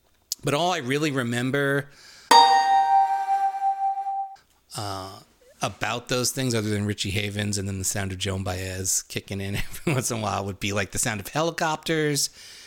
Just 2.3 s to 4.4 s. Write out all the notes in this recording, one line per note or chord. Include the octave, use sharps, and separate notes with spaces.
G5 A#5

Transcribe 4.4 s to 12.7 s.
uh, about those things, other than Richie Havens and then the sound of Joan Baez kicking in every once in a while, would be like the sound of helicopters.